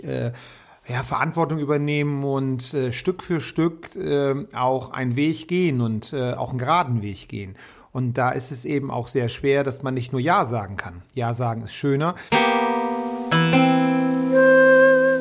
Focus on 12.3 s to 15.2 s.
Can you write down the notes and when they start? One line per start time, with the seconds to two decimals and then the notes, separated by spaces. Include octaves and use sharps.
12.32 A#3 B3 G4
13.31 E3 E4
13.53 C4
14.31 C5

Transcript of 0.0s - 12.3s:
äh, ja, Verantwortung übernehmen und äh, Stück für Stück äh, auch einen Weg gehen und äh, auch einen geraden Weg gehen. Und da ist es eben auch sehr schwer, dass man nicht nur Ja sagen kann. Ja sagen ist schöner,